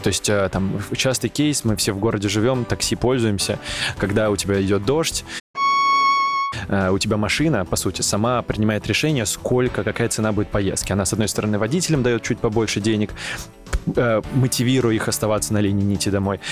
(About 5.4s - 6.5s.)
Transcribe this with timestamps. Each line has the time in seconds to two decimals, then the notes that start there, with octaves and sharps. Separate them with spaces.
5.58 C#6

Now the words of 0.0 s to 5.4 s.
То есть uh, там частый кейс, мы все в городе живем, такси пользуемся. Когда у тебя идет дождь,